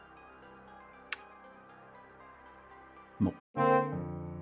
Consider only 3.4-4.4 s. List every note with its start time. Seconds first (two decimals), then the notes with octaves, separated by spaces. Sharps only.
3.56 D3 A#3 C4
3.92 F2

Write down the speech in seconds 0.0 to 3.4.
Bon.